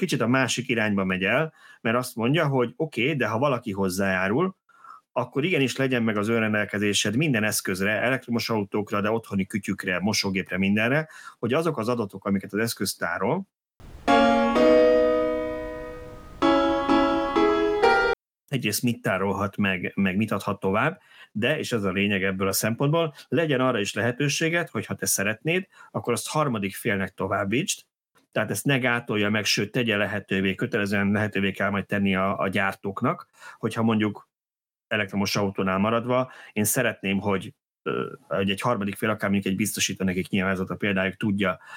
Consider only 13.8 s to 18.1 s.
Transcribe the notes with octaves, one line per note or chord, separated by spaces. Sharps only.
A#3 C#4
B3 D#4
C#4 E4
C#4 E4
E4 G#4
G4 A#4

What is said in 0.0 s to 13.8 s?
kicsit a másik irányba megy el, mert azt mondja, hogy oké, okay, de ha valaki hozzájárul, akkor igenis legyen meg az önrendelkezésed minden eszközre, elektromos autókra, de otthoni kütyükre, mosógépre, mindenre, hogy azok az adatok, amiket az eszköz tárol,